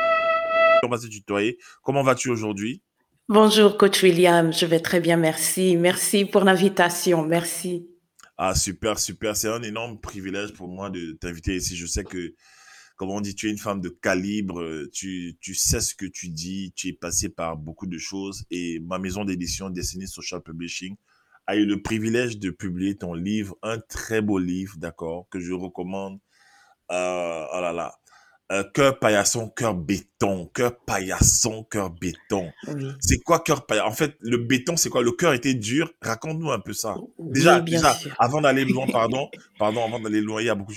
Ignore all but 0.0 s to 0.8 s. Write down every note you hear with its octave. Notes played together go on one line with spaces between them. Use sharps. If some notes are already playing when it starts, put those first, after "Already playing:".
Already playing: E5
E5